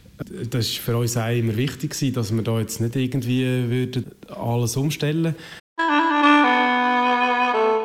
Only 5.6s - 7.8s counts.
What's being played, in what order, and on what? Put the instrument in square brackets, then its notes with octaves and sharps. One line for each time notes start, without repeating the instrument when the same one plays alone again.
[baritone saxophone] E4
D4
E4
D4
D4
B3
A3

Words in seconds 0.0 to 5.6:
Das war für uns auch immer wichtig, dass wir da jetzt nicht irgendwie würden alles umstellen